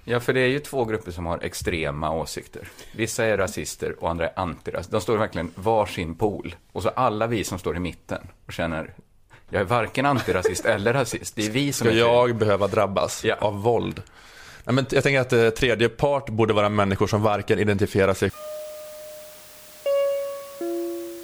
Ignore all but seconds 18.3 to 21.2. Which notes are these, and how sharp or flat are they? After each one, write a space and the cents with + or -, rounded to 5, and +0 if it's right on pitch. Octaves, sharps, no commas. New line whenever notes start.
D#5 -35
C#5 +15
F4 -35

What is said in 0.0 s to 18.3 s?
Ja, för det är ju två grupper som har extrema åsikter. Vissa är rasister och andra är antirasister. De står verkligen varsin pol. Och så alla vi som står i mitten och känner, jag är varken antirasist eller rasist. Det är vi som Ska är jag behöva drabbas Ja. av våld? Nej, men jag tänker att eh, tredje part borde vara människor som varken identifierar sig